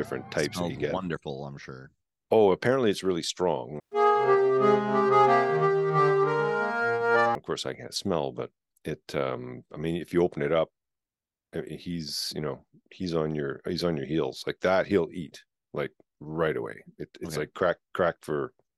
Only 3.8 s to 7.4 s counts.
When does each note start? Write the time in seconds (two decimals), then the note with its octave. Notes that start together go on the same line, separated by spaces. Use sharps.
3.94 A#3 G#4
4.15 C3
4.27 G4
4.38 C3
4.60 G#3 G#4
4.82 C3
4.94 G4
5.04 C3
5.10 G#4
5.27 A#3 G4
5.48 D#3
5.60 G4
5.70 D#3
5.93 D3 G4
6.15 D3
6.26 A#4
6.37 G#3
6.59 A#3
6.82 A#2
7.04 A#2
7.15 D5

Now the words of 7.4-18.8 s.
Of course, I can't smell, but it. Um, I mean, if you open it up, he's you know he's on your he's on your heels like that. He'll eat like right away. It, it's Okay. like crack crack for